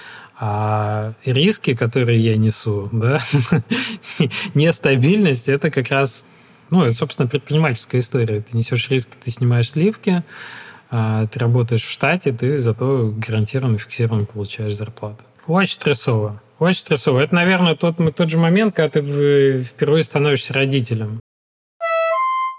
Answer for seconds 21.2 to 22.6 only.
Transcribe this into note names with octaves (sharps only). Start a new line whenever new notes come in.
E5
C6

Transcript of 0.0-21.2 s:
а риски, которые я несу, да, нестабильность, это как раз, ну, это, собственно, предпринимательская история. Ты несешь риски, ты снимаешь сливки, а ты работаешь в штате, ты зато гарантированно, фиксированно получаешь зарплату. Очень стрессово. Очень стрессово. Это, наверное, тот, тот же момент, когда ты впервые становишься родителем.